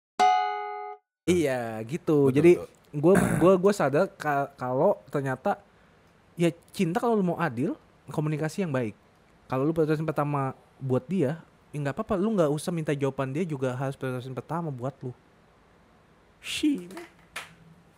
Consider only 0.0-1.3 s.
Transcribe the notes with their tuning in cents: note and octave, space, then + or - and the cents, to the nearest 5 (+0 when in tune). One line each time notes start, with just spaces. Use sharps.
G#4 +0 F#5 +0